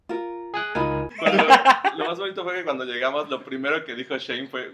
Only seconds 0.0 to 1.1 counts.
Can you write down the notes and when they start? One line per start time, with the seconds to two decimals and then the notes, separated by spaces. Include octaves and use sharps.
0.09 F4 A#4
0.54 G#4 G#5 F#6
0.75 C#2 D#4 F4 A#4 G#5 B5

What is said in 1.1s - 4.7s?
cuando- cuando- lo más bonito fue que cuando llegamos, lo primero que dijo Shane fue: